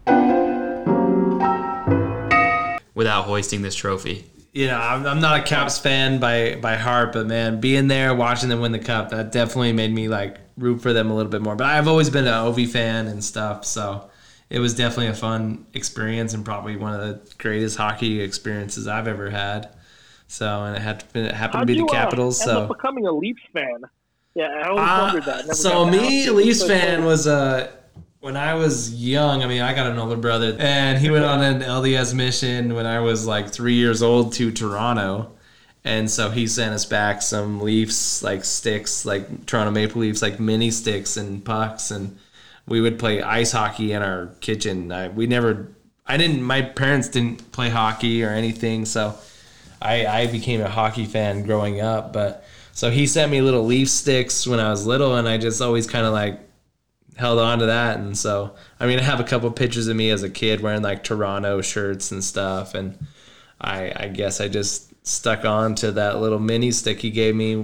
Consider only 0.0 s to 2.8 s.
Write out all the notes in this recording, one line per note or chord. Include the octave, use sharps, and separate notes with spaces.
B3 D4 F4 B4 F#5 G5
F4 C5
F#3 G3 A#3 C4 C#4
G5 A#5 E6
A1 B4
F5 D#6 A#6 C#7 E7